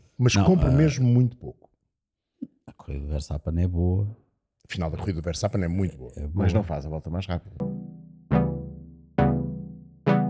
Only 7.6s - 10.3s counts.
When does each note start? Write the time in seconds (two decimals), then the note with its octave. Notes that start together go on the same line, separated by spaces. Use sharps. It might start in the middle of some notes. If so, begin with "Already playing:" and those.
Already playing: D2 C#3 E3 G3 B3
8.31 D2 C#3 E3 G3 B3
9.18 D2 C#3 E3 G3 B3
10.06 C#3 E3 G3 B3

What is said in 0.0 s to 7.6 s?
Mas Não, compro mesmo muito pouco. A corrida do Verstappen é boa. Final da corrida do Verstappen é muito boa. é boa. Mas não faz a volta mais rápida.